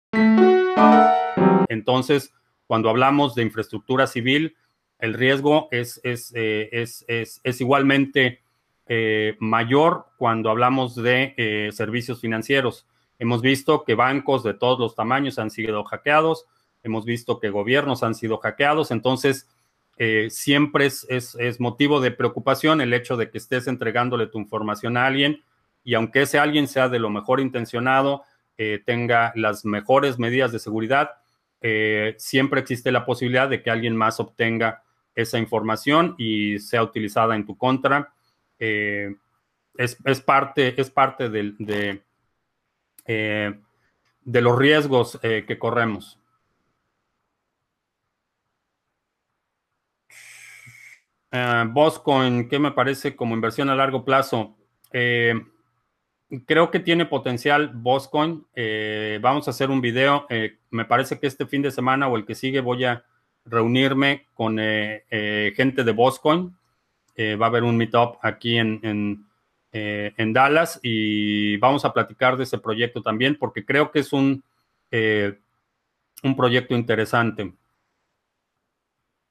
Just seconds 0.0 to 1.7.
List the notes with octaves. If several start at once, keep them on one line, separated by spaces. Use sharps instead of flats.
A3 B6
F#4
A3 D4 D#5 F#5 B5 D6
A4 A#4 E5 F#5
E3 F#3 G3 C4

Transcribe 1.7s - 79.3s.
Entonces, cuando hablamos de infraestructura civil, el riesgo es, es, es, es igualmente mayor cuando hablamos de servicios financieros. Hemos visto que bancos de todos los tamaños han sido hackeados, hemos visto que gobiernos han sido hackeados, entonces eh, siempre es, motivo de preocupación el hecho de que estés entregándole tu información a alguien y aunque ese alguien sea de lo mejor intencionado, eh, tenga las mejores medidas de seguridad, eh, siempre existe la posibilidad de que alguien más obtenga esa información y sea utilizada en tu contra. Es, es, parte, es parte de, de los riesgos que corremos. Boscoin, ¿qué me parece como inversión a largo plazo? Eh, creo que tiene potencial Boscoin. Eh, vamos a hacer un video. Eh, me parece que este fin de semana o el que sigue voy a reunirme con gente de Boscoin. va a haber un meetup aquí en, en, Dallas y vamos a platicar de ese proyecto también porque creo que es un, un proyecto interesante.